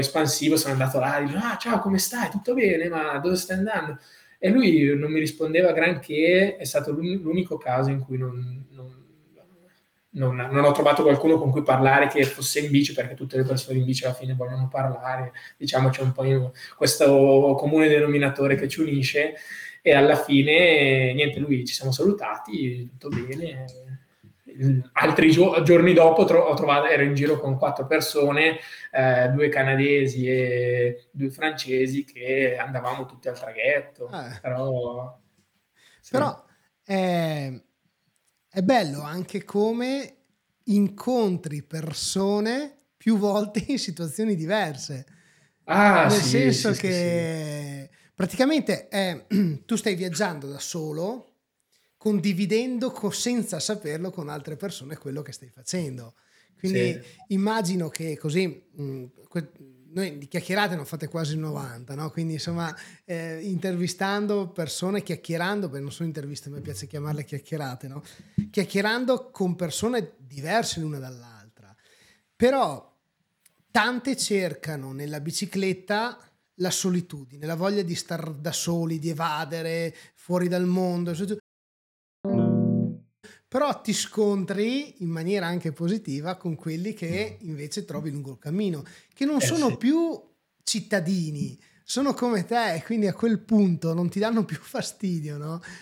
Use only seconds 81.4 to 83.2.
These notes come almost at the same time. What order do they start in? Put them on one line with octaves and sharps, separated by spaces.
G3 A#3 A#2 E3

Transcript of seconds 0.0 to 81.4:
espansivo sono andato là dico, ah ciao come stai, tutto bene, ma dove stai andando? E lui non mi rispondeva granché, è stato l'unico caso in cui non, non non, non, ho trovato qualcuno con cui parlare che fosse in bici, perché tutte le persone in bici alla fine vogliono parlare, diciamo c'è un po' questo comune denominatore che ci unisce e alla fine niente, lui ci siamo salutati, tutto bene. Altri gio- giorni dopo tro- ho trovato, ero in giro con quattro persone, eh, due canadesi e due francesi che andavamo tutti al traghetto. Eh. Però, sì. Però è, è bello anche come incontri persone più volte in situazioni diverse. Ah, Nel sì, senso sì, che sì, praticamente eh, tu stai viaggiando da solo, condividendo co- senza saperlo con altre persone quello che stai facendo. Quindi sì. immagino che così mh, que- noi di chiacchierate non fate quasi 90, no? Quindi insomma eh, intervistando persone, chiacchierando, perché non sono interviste, mi piace chiamarle chiacchierate, no? Chiacchierando con persone diverse l'una dall'altra. Però tante cercano nella bicicletta la solitudine, la voglia di stare da soli, di evadere fuori dal mondo,